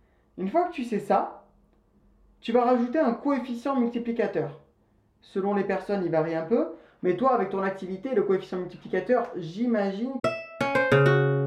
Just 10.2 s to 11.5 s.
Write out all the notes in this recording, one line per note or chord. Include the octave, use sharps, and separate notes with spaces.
E5
C#4
C5
C#3
F#4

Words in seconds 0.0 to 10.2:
Une fois que tu sais ça, tu vas rajouter un coefficient multiplicateur. Selon les personnes, il varie un peu. Mais toi, avec ton activité, le coefficient multiplicateur, j'imagine